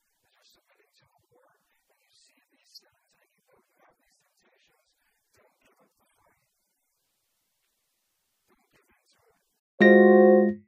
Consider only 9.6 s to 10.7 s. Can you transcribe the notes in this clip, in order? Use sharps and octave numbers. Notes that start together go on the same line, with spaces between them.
G#3 F4 F#4 C5 A#6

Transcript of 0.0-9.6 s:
as you're submitting to the Lord, and you see these sins and you know you have these temptations, don't give up the fight. Don't give in to it.